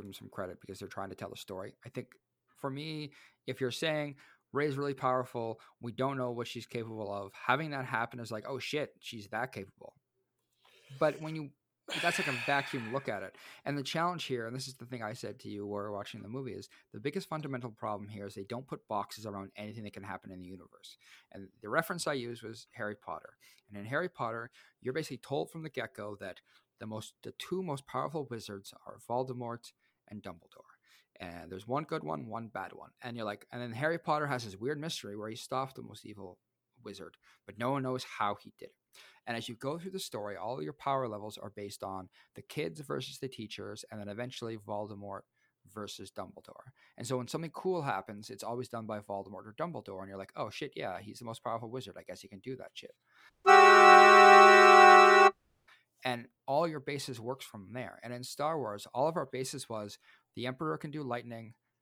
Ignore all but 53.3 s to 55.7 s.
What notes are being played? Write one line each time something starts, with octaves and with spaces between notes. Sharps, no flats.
G#3 F#4 G4 E6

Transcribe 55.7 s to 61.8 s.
And all your bases works from there. And in Star Wars, all of our bases was the Emperor can do lightning,